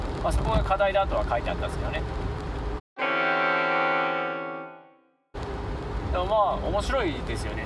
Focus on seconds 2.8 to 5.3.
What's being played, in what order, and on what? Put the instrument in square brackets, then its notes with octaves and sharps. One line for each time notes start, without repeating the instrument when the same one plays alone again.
[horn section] D3 E3 C4 C#4 F#4 G4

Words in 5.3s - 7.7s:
でもまあ面白いですよね。